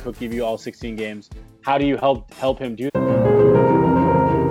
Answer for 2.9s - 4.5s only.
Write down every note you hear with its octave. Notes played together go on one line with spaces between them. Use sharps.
C2 C5
A#2
C#2 G#4
C3 E3 C5
C2 A#4
C3 E3
F2 A#4
C#3 E3 C5
A#4
C#2
C3 E3